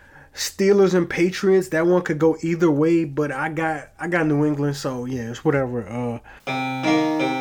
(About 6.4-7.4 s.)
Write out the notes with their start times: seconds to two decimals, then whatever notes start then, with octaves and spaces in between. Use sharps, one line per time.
6.47 C3
6.84 D#3 A#3
7.20 C3